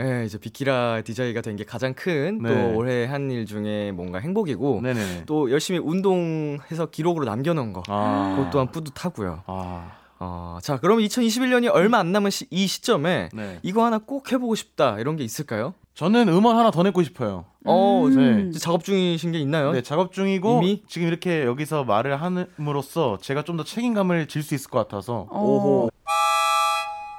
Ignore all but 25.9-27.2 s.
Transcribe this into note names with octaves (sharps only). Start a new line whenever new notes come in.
E5 G#5 D6